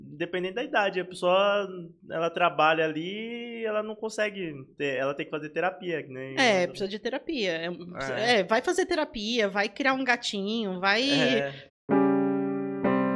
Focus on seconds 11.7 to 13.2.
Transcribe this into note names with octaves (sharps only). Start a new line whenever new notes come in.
C#3 G3 C#4 G4
C3 G3 C4